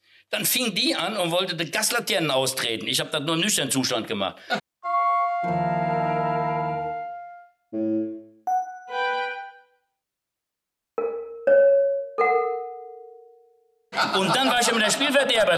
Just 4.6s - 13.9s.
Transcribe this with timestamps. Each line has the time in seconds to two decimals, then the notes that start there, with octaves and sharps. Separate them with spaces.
4.85 F5 C#6
5.44 D#2 F3 D#4 E4 A#4 A5
7.73 A2
8.47 F#5
8.89 B4 G5
10.98 A#4
11.47 C#5
12.18 A4 A#4 F#5